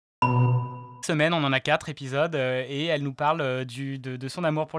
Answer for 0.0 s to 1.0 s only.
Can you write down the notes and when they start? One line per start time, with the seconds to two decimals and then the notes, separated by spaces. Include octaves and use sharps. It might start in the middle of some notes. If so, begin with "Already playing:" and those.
0.22 B2 B5